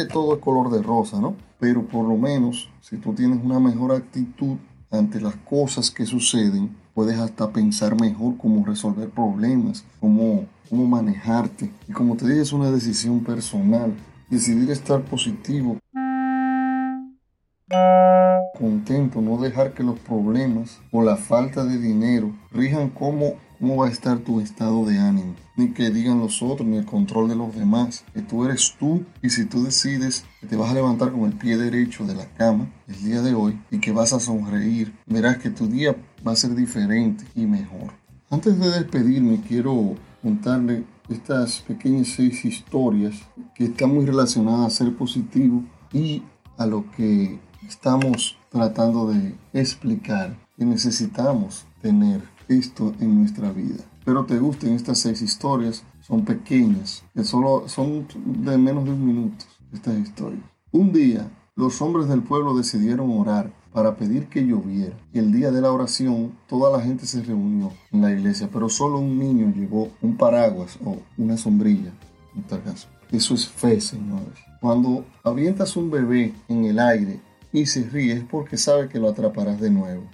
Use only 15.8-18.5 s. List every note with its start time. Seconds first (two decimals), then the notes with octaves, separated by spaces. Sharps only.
15.96 C4
17.71 F#3 C#5 F#5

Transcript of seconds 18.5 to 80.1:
contento, no dejar que los problemas o la falta de dinero rijan cómo, cómo va a estar tu estado de ánimo. ni que digan los otros, ni el control de los demás. Que tú eres tú y si tú decides que te vas a levantar con el pie derecho de la cama el día de hoy y que vas a sonreír, verás que tu día va a ser diferente y mejor. Antes de despedirme, quiero contarle estas pequeñas seis historias que están muy relacionadas a ser positivo y a lo que estamos tratando de explicar que necesitamos tener esto en nuestra vida. Espero te gusten estas seis historias, son pequeñas, que solo son de menos de un minuto estas historias. Un día, los hombres del pueblo decidieron orar para pedir que lloviera. Y el día de la oración, toda la gente se reunió en la iglesia, pero solo un niño llevó un paraguas o una sombrilla, en tal caso. Eso es fe, señores. Cuando avientas un bebé en el aire y se ríe es porque sabe que lo atraparás de nuevo.